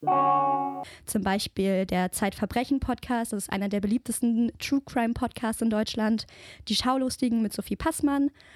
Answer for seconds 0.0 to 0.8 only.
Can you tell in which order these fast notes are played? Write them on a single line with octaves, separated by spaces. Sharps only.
D3 F#4 C#4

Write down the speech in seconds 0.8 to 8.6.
Zum Beispiel der Zeitverbrechen-Podcast, das ist einer der beliebtesten True Crime-Podcasts in Deutschland. Die Schaulustigen mit Sophie Passmann